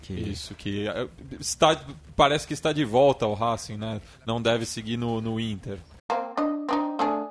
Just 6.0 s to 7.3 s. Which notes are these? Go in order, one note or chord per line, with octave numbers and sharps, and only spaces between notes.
A#3 C4
D4 D#5
C4 D4 D#4
A3 D4 G#4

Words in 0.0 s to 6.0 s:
Que... Isso, que é, está, parece que está de volta ao Racing, né? Não deve seguir no, no Inter